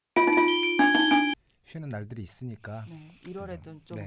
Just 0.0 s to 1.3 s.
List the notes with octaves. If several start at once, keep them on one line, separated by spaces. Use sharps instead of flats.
F4 D7
D#4
F4 D7
G7
D7
D4 G#6
D#4 G7
D4 D7